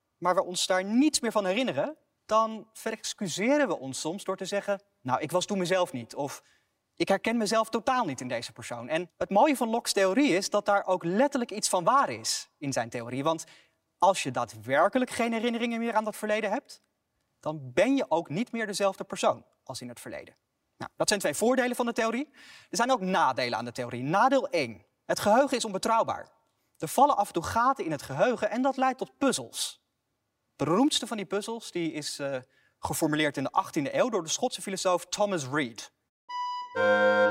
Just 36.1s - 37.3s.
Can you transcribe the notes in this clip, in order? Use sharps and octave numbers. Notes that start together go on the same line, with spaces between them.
B5
G#2 A#4 C5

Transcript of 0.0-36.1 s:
maar we ons daar niets meer van herinneren, dan verexcuseren we ons soms door te zeggen, nou, ik was toen mezelf niet. Of ik herken mezelf totaal niet in deze persoon. En het mooie van Locke's theorie is dat daar ook letterlijk iets van waar is in zijn theorie. Want als je daadwerkelijk geen herinneringen meer aan dat verleden hebt, dan ben je ook niet meer dezelfde persoon als in het verleden. Nou, dat zijn twee voordelen van de theorie. Er zijn ook nadelen aan de theorie. Nadeel 1. Het geheugen is onbetrouwbaar. Er vallen af en toe gaten in het geheugen en dat leidt tot puzzels. De beroemdste van die puzzels die is uh, geformuleerd in de 18e eeuw door de Schotse filosoof Thomas Reid.